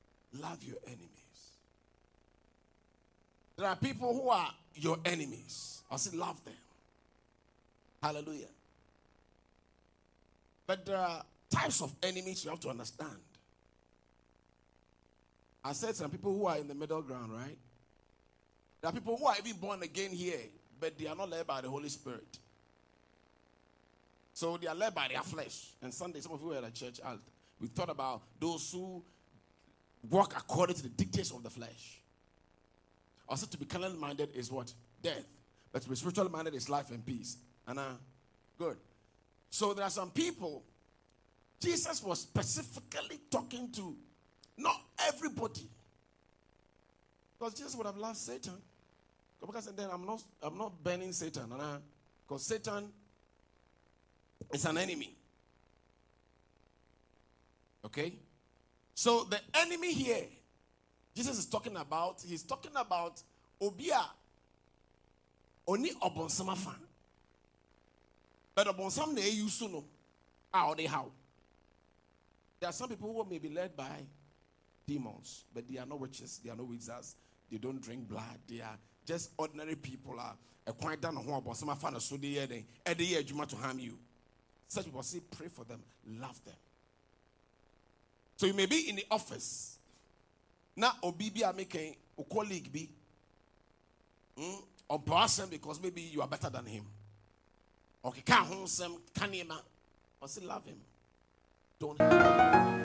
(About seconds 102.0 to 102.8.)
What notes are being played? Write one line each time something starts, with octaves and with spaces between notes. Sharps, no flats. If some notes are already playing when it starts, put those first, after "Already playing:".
Already playing: A#2 F3 D#4
F4
F5
D#5
F#5
A#2 F#3 G#5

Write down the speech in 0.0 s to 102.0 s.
Love your enemies. There are people who are your enemies. I said, love them. Hallelujah. But there are types of enemies you have to understand. I said some people who are in the middle ground, right? There are people who are even born again here, but they are not led by the Holy Spirit. So they are led by their flesh. And Sunday, some of you were at church, we thought about those who walk according to the dictates of the flesh. Also, to be carnal minded is what? Death. But to be spiritual minded is life and peace. Uh, good. So there are some people, Jesus was specifically talking to not everybody. Because Jesus would have loved Satan. Because then I'm not I'm not burning Satan. Because Satan is an enemy. Okay? So the enemy here, Jesus is talking about, he's talking about Obia Oni Obonsama fan. But Obonsam ne use no. Ah, how they how. There are some people who may be led by demons, but they are not witches, they are not wizards, they don't drink blood, they are just ordinary people are a quiet down on Obonsama fan so they are they to harm you. Such people say pray for them, love them. So you may be in the office. Now, Obibi are making a colleague be on person because maybe you are better than him. Okay, can't hold some kanima. Or say love him. Don't